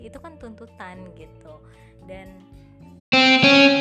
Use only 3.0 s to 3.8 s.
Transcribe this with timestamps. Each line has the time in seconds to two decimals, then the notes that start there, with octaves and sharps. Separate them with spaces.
3.13 C4
3.44 C#4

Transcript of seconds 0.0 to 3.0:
Itu kan tuntutan gitu. Dan